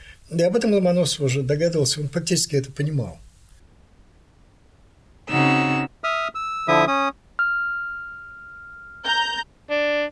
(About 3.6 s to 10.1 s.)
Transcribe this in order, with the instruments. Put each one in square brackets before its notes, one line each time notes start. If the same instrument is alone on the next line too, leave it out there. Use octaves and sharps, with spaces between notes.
[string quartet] C#3 C4 C#4 D#4 F#4 E6
[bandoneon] E5 D#6 F6
E6
D3 F3 E4 E5 D#6
C#4 D#6
[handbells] F6
[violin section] A#5 G6
[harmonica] D4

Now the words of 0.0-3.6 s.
И об этом Ломоносов уже догадывался, он фактически это понимал.